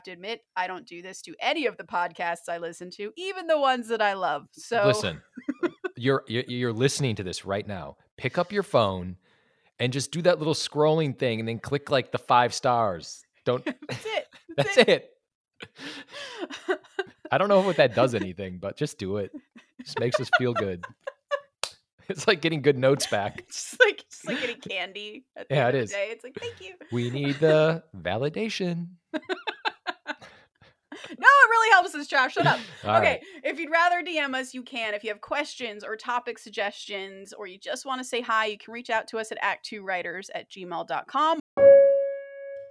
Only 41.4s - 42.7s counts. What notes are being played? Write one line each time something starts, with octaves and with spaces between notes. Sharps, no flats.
C#5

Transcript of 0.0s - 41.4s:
to admit, I don't do this to any of the podcasts I listen to, even the ones that I love. So Listen, you're, you're you're listening to this right now. Pick up your phone and just do that little scrolling thing, and then click like the five stars. Don't. that's it. That's it. I don't know if that does anything, but just do it. Just makes us feel good. It's like getting good notes back. It's just like just like getting candy at the Yeah, end it of is. day. It's like thank you. We need the validation. No, it really helps us, Josh. Shut up. Okay, right. if you'd rather DM us, you can. If you have questions or topic suggestions, or you just want to say hi, you can reach out to us at act2writers at gmail.com,